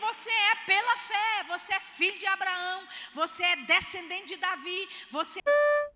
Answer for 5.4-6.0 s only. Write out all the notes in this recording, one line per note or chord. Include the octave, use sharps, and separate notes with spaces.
D5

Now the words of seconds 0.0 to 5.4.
Você é pela fé, você é filho de Abraão, você é descendente de Davi, você